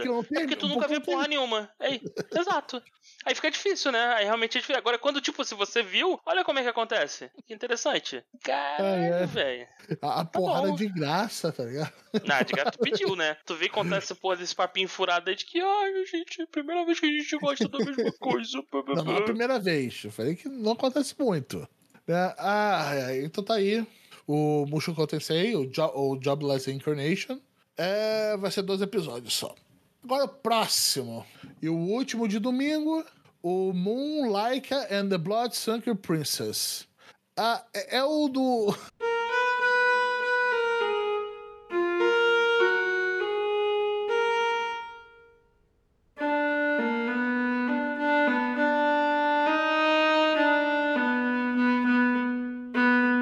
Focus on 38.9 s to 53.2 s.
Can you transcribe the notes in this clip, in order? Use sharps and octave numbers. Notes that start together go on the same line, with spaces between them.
A#4
B4
B4
B4
A#4
G#4
F4
A#4
F#4
G#4
A#4
D4
A#3
B3
D4
D4
B3
D4
D#4
D4
B3
B3
B3
B3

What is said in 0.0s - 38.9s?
Porque não tem- é porque tu nunca vê porra nenhuma. Aí, exato. Aí fica difícil, né? Aí realmente é difícil. Agora, quando, tipo, se você viu, olha como é que acontece. Que interessante. Caralho, É, é. velho. A, a porrada bom. de graça, tá ligado? Não, de gato pediu, né? Tu vê que acontece, porra, desse papinho furado aí de que, ai, gente, é primeira vez que a gente gosta da mesma coisa. Não, não é a primeira vez. Eu falei que não acontece muito. Né? Ah, é, então tá aí. O Mushoku Tensei, o, jo o Jobless Incarnation. É, vai ser dois episódios só. Agora o próximo. E o último de domingo. O Moon Laika and the Bloodsucker Princess. Ah, é, é o do